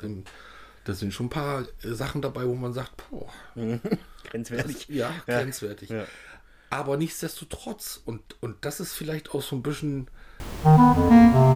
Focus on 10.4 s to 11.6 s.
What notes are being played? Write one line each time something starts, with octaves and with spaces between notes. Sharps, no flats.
D#3
B3
F2
A#3
C3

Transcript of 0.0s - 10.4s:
Denn da sind schon ein paar äh, Sachen dabei, wo man sagt, boah, Grenzwertig. ja, grenzwertig. Ja. Aber nichtsdestotrotz, und, und das ist vielleicht auch so ein bisschen